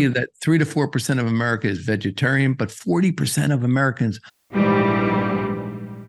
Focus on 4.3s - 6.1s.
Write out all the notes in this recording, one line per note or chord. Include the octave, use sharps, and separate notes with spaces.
A#1 G#2 E3 G3